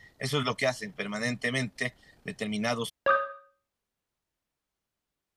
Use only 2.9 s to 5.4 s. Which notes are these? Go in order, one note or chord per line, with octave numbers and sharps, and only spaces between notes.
C#5 D6 D#6 G6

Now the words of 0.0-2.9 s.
Eso es lo que hacen permanentemente determinados